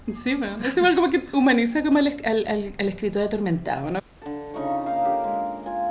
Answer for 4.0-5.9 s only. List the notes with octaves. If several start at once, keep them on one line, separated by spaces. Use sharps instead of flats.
D3 A4
C#3 D#4 F4 C#6
A#3 D#4 F5
D3 G4 A#4
G#3
F4 G#5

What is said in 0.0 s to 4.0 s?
Sí, man. Es igual como que humaniza como al, al, al, al escritor atormentado, ¿no?